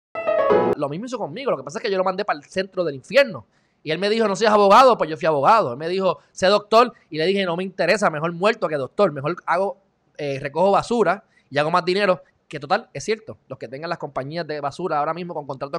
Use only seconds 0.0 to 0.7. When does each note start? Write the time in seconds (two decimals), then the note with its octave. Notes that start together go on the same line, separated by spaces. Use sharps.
0.15 E5
0.27 D#5
0.38 C#5
0.50 A#2 F#3 B3 G#4 B4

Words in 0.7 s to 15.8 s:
Lo mismo hizo conmigo. Lo que pasa es que yo lo mandé para el centro del infierno. Y él me dijo, no seas abogado, pues yo fui abogado. Él me dijo, sé doctor. Y le dije, no me interesa, mejor muerto que doctor. Mejor hago eh, recojo basura y hago más dinero. Que total, es cierto, los que tengan las compañías de basura ahora mismo con contratos